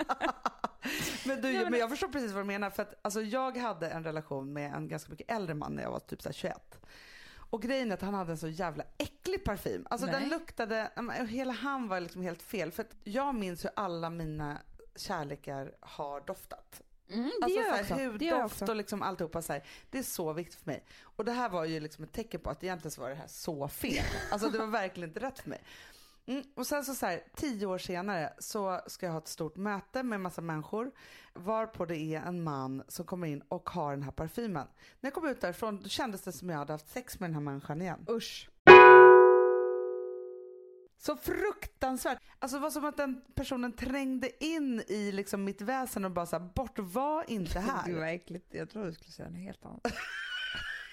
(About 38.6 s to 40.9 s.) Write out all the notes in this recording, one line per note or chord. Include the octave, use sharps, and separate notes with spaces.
F#4 G#4 B4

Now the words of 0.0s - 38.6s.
Men, du, men- men jag förstår precis vad du menar för att alltså, jag hade en relation med en ganska mycket äldre man när jag var typ så här 21. Och grejen är att han hade en så jävla äcklig parfym. Alltså Nej. den luktade, hela han var liksom helt fel. För jag minns hur alla mina kärlekar har doftat. Mm, det Alltså gör jag så här, också. Det gör jag huddoft och liksom alltihopa så här, det är så viktigt för mig. Och det här var ju liksom ett tecken på att egentligen så var det här så fel. Alltså det var verkligen inte rätt för mig. Mm, och sen så, så här, tio år senare så ska jag ha ett stort möte med massa människor varpå det är en man som kommer in och har den här parfymen. När jag kom ut därifrån då kändes det som jag hade haft sex med den här människan igen. Usch.